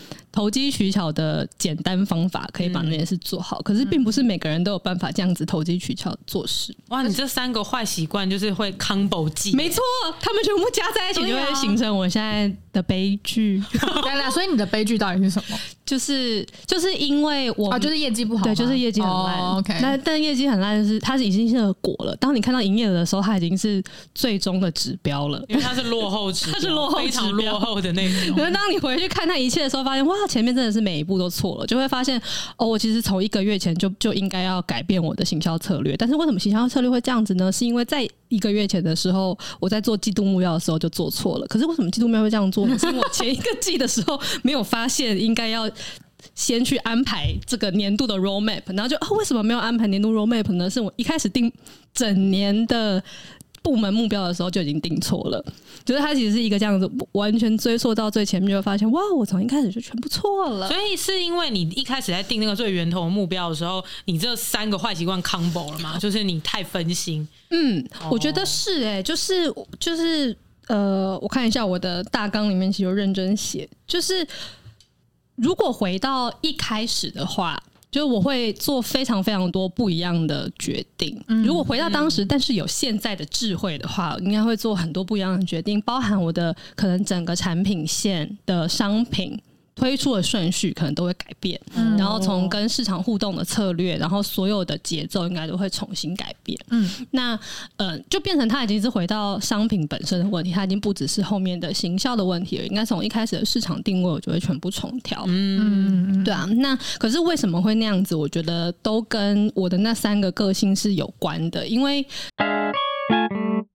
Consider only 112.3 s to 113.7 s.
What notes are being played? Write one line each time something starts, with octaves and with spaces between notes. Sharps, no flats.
G#3 D4 G#4 E5 F5
C#5 D5 C#6
A3 F4 G#5 A5
G3 A3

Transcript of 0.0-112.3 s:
投机取巧的简单方法可以把那件事做好，嗯、可是并不是每个人都有办法这样子投机取巧做事。哇，你这三个坏习惯就是会 combo 技，没错，他们全部加在一起就会形成我现在的悲剧。对了，所以你的悲剧到底是什么？就是就是因为我啊，就是业绩不好，对，就是业绩很烂。Oh, OK，那但业绩很烂是它是已经是个果了。当你看到营业额的时候，它已经是最终的指标了，因为它是落后指标，它是落后非常落后的那种。可是当你回去看它一切的时候，发现哇。前面真的是每一步都错了，就会发现哦，我其实从一个月前就就应该要改变我的行销策略。但是为什么行销策略会这样子呢？是因为在一个月前的时候，我在做季度目标的时候就做错了。可是为什么季度目标会这样做呢？是因为我前一个季的时候没有发现应该要 先去安排这个年度的 roadmap，然后就哦，为什么没有安排年度 roadmap 呢？是我一开始定整年的。部门目标的时候就已经定错了，就是它其实是一个这样子，完全追溯到最前面就会发现，哇，我从一开始就全部错了。所以是因为你一开始在定那个最源头的目标的时候，你这三个坏习惯 combo 了吗？就是你太分心。嗯，我觉得是哎、欸，就是就是呃，我看一下我的大纲里面其实有认真写，就是如果回到一开始的话。就我会做非常非常多不一样的决定。如果回到当时，但是有现在的智慧的话，应该会做很多不一样的决定，包含我的可能整个产品线的商品推出的顺序可能都会改变，嗯、然后从跟市场互动的策略，然后所有的节奏应该都会重新改变。嗯，那呃，就变成它已经是回到商品本身的问题，它已经不只是后面的行销的问题了。应该从一开始的市场定位，我就会全部重调。嗯，对啊。那可是为什么会那样子？我觉得都跟我的那三个个性是有关的，因为。